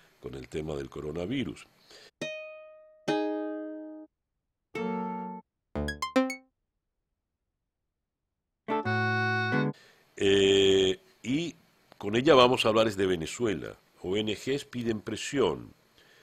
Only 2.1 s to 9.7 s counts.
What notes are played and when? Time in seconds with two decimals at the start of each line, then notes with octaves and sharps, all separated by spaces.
2.21 D#5
3.08 D#4 G#4
4.75 F#3 A#3 A4
5.75 D2
5.88 G#6
6.02 C6
6.16 C4
6.30 C#7
8.68 A3 D4 A4
8.85 A2 F#4
9.52 D3 G#3 B3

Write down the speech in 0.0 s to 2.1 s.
con el tema del coronavirus.